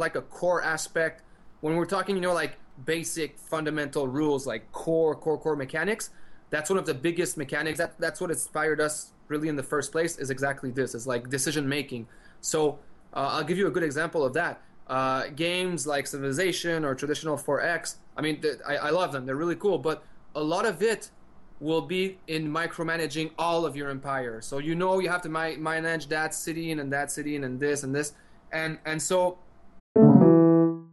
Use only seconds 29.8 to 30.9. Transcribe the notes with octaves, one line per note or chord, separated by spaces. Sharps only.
A3
D3
C#3
F#3
E3